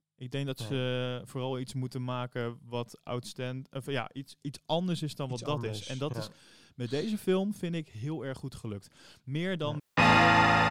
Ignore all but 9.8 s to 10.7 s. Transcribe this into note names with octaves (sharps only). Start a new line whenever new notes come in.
A1 E2 F5 A5 D#6 D#7